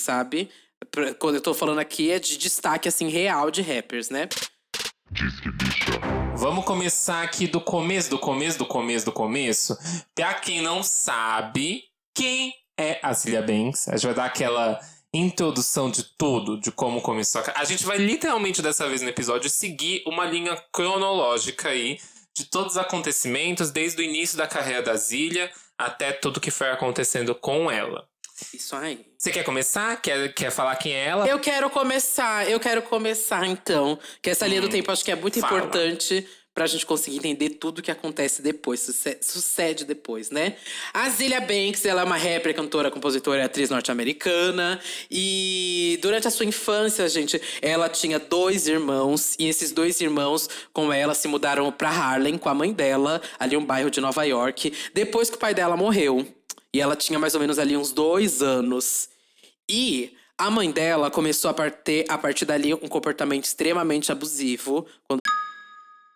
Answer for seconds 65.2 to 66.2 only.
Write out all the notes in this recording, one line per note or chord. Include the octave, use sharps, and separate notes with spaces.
D#6 G#6